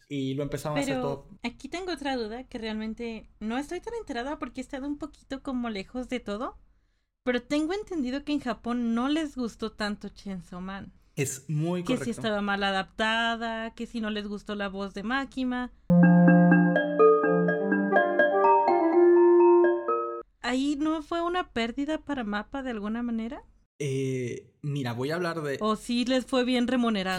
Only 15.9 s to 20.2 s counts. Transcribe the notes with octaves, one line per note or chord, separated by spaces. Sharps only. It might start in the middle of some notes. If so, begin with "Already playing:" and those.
Already playing: F3
D4
D4
D4
D5
A4
F3 D4
D5
G3
D4
G4
F4 D5
D5
G4
A#5
F4 G5
E4
F4 G5
A#5
A#5
D5
A#4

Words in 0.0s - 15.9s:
Y lo empezaron a hacer todo. Aquí tengo otra duda que realmente no estoy tan enterada porque he estado un poquito como lejos de todo. Pero tengo entendido que en Japón no les gustó tanto Chainsaw Man. Es muy correcto. Que si estaba mal adaptada, que si no les gustó la voz de Máquina.